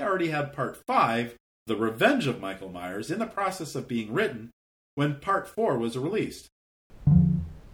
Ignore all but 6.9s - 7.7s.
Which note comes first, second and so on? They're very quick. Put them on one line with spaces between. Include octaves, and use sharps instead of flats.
D3 F3 E2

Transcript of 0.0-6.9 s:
already had Part 5, The Revenge of Michael Myers, in the process of being written when Part 4 was released.